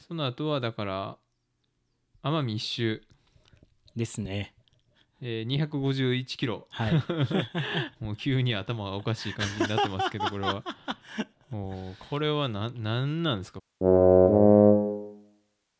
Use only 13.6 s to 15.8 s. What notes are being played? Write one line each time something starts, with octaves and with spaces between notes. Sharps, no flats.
F#2
G#2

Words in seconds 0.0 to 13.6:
その後はだから奄美一周、ですね。えー、251キロ。はい。もう急に頭がおかしい感じになってますけどこれは。もうこれはななんなんですか？